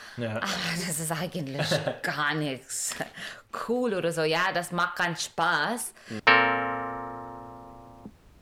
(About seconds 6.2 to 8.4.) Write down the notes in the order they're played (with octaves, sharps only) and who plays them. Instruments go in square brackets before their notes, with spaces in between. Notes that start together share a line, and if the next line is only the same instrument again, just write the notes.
[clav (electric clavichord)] A#2 C4 A4 A#4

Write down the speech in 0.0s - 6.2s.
Ja. Aber das ist eigentlich gar nichts cool oder so. Ja, das macht ganz Spaß.